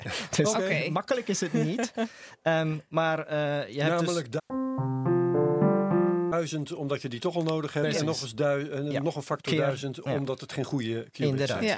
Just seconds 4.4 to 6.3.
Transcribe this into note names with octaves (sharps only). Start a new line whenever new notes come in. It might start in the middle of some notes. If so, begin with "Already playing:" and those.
C4
C3
F3
D3
G3
F3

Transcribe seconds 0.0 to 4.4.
dus makkelijk is het niet. Ehm, maar eh, je hebt Namelijk dus...